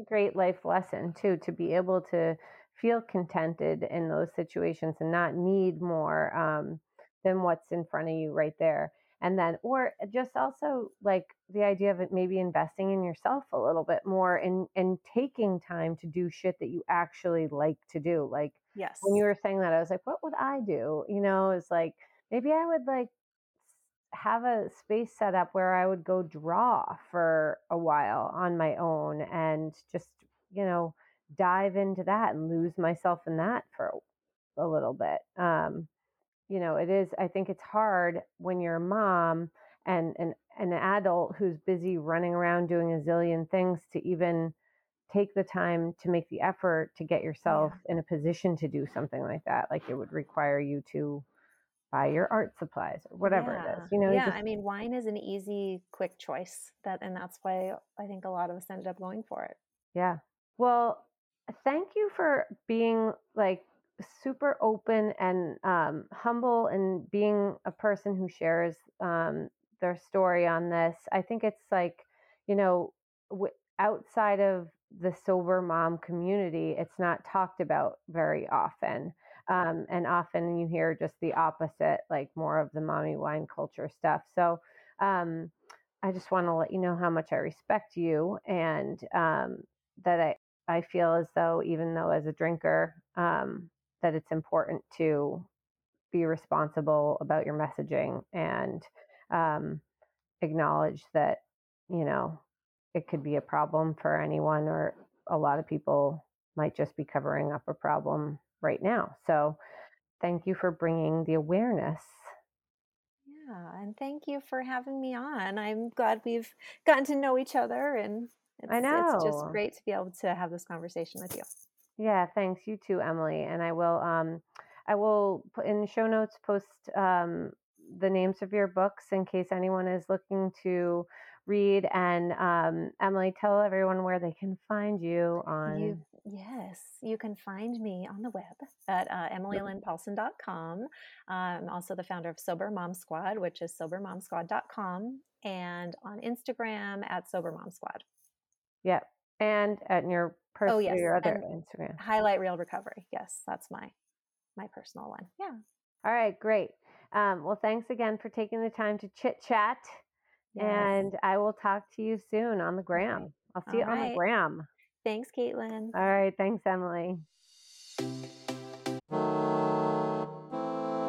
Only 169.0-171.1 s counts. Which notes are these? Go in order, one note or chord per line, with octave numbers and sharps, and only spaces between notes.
D#3 F#3 A3
E3 A3 C4 E4